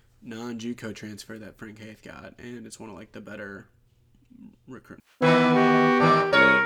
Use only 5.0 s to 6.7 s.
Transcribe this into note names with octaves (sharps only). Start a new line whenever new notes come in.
D#3 E3 B3 E4 B4
F#4 G4
G#2 D#3 E3 D5
C2 G#3 A#4 C#5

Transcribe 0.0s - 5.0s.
non JUCO transfer that Frank Haith got, and it's one of like the better recruit,